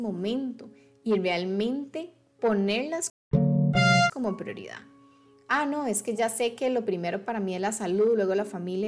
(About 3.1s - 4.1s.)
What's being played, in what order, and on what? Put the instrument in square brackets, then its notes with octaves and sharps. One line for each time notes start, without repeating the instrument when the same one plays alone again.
[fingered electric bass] D3 F#3 A#3
[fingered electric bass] C3 F#3 G#3 [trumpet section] F5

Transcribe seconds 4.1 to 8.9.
como prioridad. Ah, no, es que ya sé que lo primero para mí es la salud, luego la familia